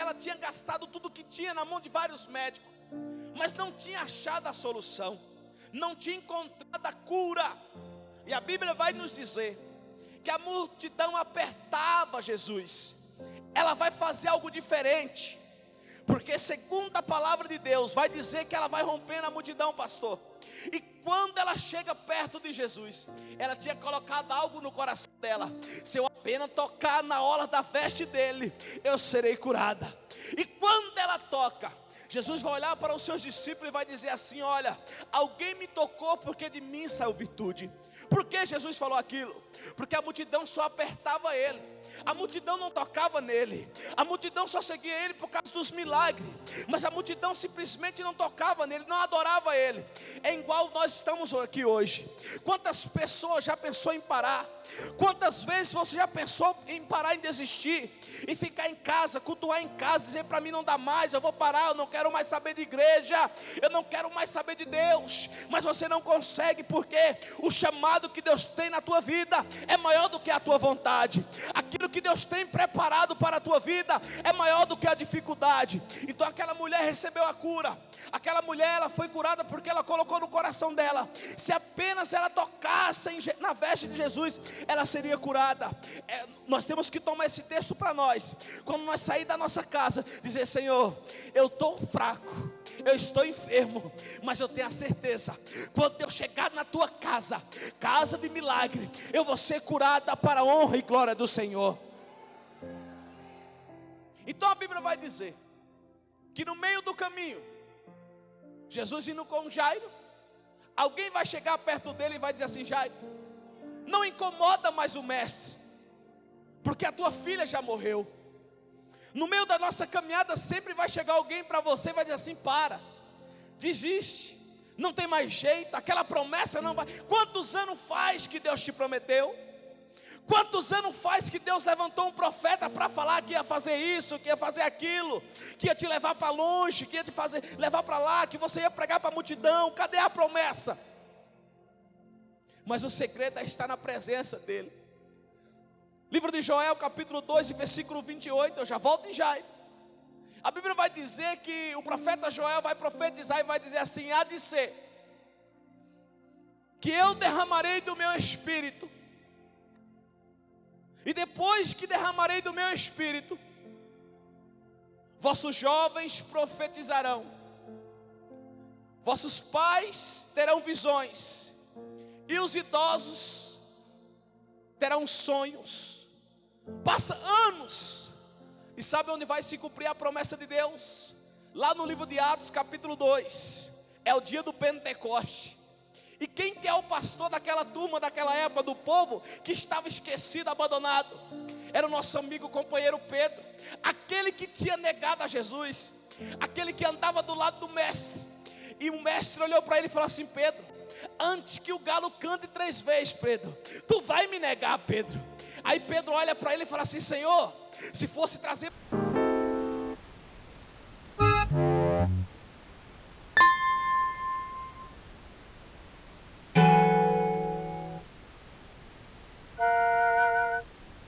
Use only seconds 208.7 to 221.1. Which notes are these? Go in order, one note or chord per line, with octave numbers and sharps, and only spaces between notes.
A#2 D#3 G#3 F4 G4
C4 E4 F#4 A4 C5 D#5
A1 G#2 D4 G#4 D#6 E6
G#1
F2 D3
F#2
C6 A6
E3 F#3 A4 B4 G#5
A#4 F5 F#6